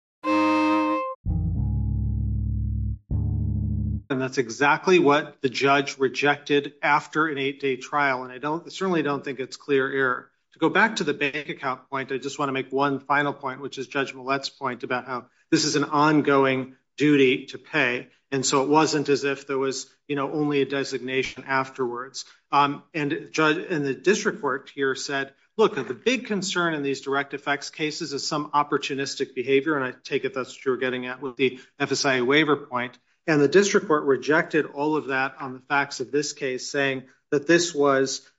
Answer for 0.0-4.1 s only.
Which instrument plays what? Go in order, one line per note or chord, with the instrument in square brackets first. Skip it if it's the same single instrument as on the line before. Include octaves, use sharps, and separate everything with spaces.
[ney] D#4 [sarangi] C5
[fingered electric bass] A1 F2 D#3
C2 G#2 C#3
D2 G#2 G#3